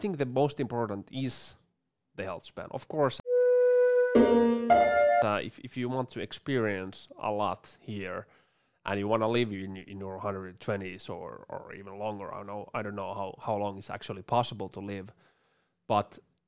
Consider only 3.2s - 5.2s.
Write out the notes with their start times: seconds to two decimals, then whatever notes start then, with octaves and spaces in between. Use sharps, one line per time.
3.26 B4
4.15 A#3
4.70 D5 F5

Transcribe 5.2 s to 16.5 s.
uh, if if you want to experience a lot here and you want to live in in your 120s or or even longer, I know I don't know how how long it's actually possible to live, but